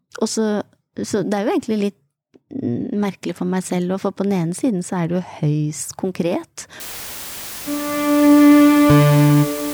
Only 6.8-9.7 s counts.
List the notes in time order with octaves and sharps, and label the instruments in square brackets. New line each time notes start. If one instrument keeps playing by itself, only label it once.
[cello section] D4
[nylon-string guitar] D3